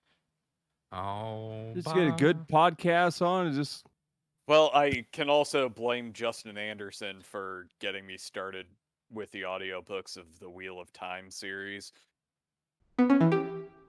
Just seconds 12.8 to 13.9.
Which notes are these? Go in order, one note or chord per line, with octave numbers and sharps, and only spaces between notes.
B3
C#4
E3
G4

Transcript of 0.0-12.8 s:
Oh, Just get a good podcast on and just Well, I can also blame Justin Anderson for getting me started with the audiobooks of the Wheel of Time series.